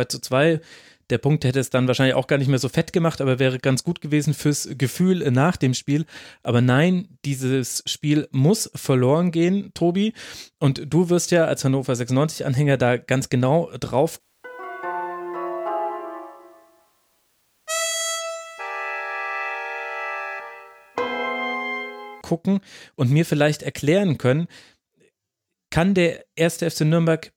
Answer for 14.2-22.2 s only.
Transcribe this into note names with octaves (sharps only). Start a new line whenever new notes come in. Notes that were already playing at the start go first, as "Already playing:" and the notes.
B4
F#4 F5
F3 F4 C5 A5
C#5 D#5 E5 B5
G#3 E4 F4 G4
E5
G4 A#4 D5 E5 G#5 A5
B3 G#4 B4 C5 E5 C6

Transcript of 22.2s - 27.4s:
gucken und mir vielleicht erklären können, kann der erste FC Nürnberg